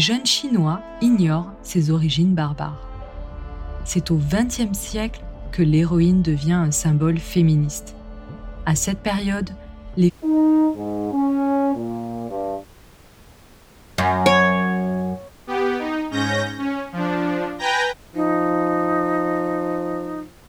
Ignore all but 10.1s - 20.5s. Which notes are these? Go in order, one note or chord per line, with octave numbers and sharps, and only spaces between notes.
D#4
G#2
C#4
A#2
G2
F#2
C#5
B3 G4
D#4
G#2 C#4 G6 A#6
C#4
F3 D4
B4 G5 G#5 A#5 G6 A#6
F3 D#4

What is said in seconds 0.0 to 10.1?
jeunes Chinois ignorent ses origines barbares. C'est au XXe siècle que l'héroïne devient un symbole féministe. À cette période, les